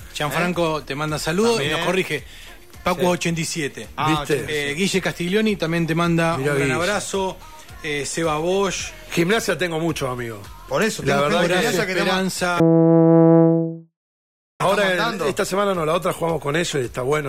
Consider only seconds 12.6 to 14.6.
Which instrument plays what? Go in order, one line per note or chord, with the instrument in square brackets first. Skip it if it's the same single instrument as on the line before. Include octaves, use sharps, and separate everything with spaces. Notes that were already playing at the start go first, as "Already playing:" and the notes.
Already playing: [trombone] E3